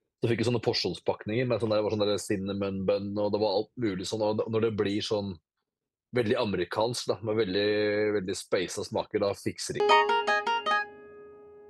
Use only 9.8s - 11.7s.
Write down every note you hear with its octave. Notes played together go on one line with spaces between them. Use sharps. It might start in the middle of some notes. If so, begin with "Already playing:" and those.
Already playing: G#4
D#5 A#5 C#6
A#4
D#5 G#5
A#4
D#5 G#5